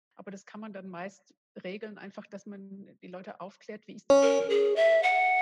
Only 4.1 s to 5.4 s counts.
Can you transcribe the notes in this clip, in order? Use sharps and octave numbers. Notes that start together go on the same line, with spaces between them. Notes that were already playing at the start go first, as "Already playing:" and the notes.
Already playing: C#4
A#4
G#4
E5
F#5